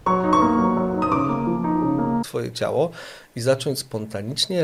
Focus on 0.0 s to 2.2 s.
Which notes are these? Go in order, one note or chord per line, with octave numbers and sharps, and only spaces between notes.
F#3 C#6
D#4
C#6
A#3
F#3
F#3
D#4
D#6
C#3 D6
A#3
F3
D#4
C#3
A#3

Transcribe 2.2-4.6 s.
swoje ciało i zacząć spontanicznie